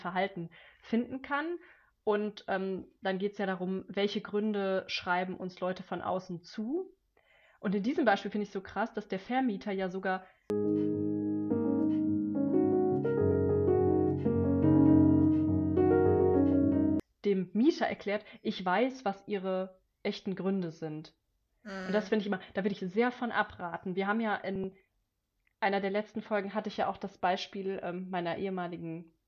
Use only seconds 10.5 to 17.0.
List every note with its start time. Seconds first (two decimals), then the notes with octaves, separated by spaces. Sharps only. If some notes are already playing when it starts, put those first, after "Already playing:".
Already playing: G#2 G#4
10.64 D#3
10.93 G#2
11.21 D#3
11.49 G#2 A#3
11.65 C#4
11.78 D#3 D#4
12.07 G#2
12.35 D#3 C#4
12.47 D#4
12.53 F#4
12.63 G#2
12.72 F#4
12.92 C#3
13.04 A#4
13.17 F#2 G#4
13.31 A#4
13.49 C#3 G#4
13.67 F#4
13.77 F#2
13.86 D#4
14.06 C#3
14.25 A#3
14.34 F#2
14.44 C#4
14.62 C#3 D#4
14.75 C#4
14.86 D#4
14.91 F#2
15.19 D#3
15.48 F#2
15.76 D#3 F#4
15.90 A#4
16.05 F#2 G#4
16.20 F#4
16.33 D#3 C#4
16.52 C#4
16.62 G#2
16.72 D#4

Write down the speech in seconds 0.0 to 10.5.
Verhalten finden kann. Und ähm, dann geht es ja darum, welche Gründe schreiben uns Leute von außen zu. Und in diesem Beispiel finde ich so krass, dass der Vermieter ja sogar